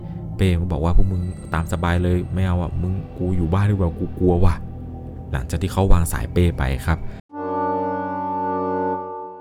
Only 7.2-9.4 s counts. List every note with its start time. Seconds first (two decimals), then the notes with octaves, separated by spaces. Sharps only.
7.32 F#2 D4